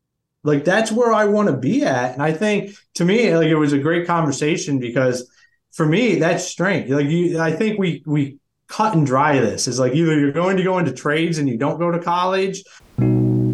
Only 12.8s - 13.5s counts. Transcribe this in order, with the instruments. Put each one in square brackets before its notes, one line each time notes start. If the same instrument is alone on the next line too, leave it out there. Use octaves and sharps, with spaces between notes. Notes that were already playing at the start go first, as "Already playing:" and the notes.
[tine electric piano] B2 G3 B3 D#4 F#4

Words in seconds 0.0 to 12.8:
Like that's where I want to be at. And I think to me, like it was a great conversation because for me, that's strength. Like you, I think we we cut and dry this is like either you're going to go into trades and you don't go to college,